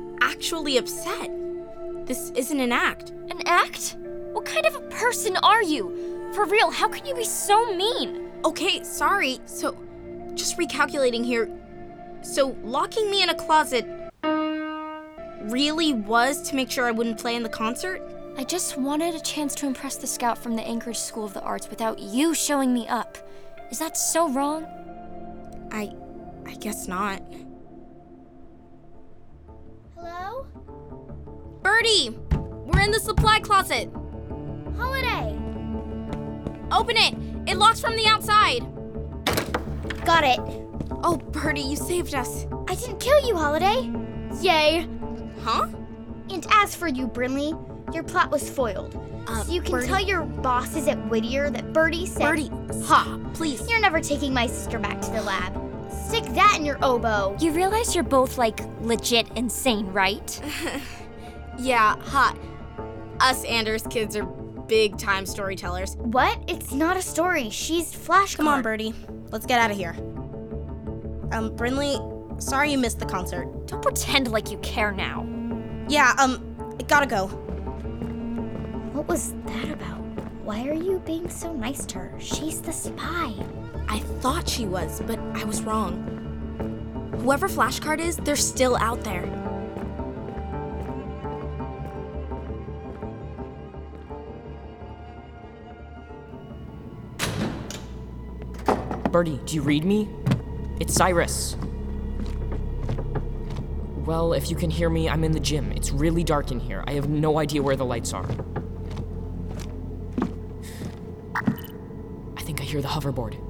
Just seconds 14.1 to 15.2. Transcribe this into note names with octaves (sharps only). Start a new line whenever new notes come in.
D#4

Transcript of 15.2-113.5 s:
really was to make sure I wouldn't play in the concert? I just wanted a chance to impress the scout from the Anchorage School of the Arts without you showing me up. Is that so wrong? I. I guess not. Birdie! We're in the supply closet! Holiday! Open it! It locks from the outside! Got it. Oh, Birdie, you saved us. I didn't kill you, Holiday. Yay. Huh? And as for you, Brinley, your plot was foiled. Uh, so you can Birdie- tell your bosses at Whittier that Birdie said, Birdie, Ha! please. You're never taking my sister back to the lab. Stick that in your oboe. You realize you're both, like, legit insane, right? Yeah, hot. Us Anders kids are big time storytellers. What? It's not a story. She's flash. Come on, Birdie. Let's get out of here. Um, Brinley, sorry you missed the concert. Don't pretend like you care now. Yeah, um, gotta go. What was that about? Why are you being so nice to her? She's the spy. I thought she was, but I was wrong. Whoever Flashcard is, they're still out there. Birdie, do you read me? It's Cyrus. Well, if you can hear me, I'm in the gym. It's really dark in here. I have no idea where the lights are. I think I hear the hoverboard.